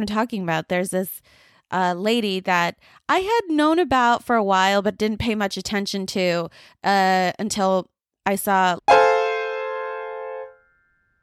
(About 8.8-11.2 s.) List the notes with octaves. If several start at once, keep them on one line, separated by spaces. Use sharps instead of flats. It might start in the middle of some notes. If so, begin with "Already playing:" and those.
A4 C5 F5 G#5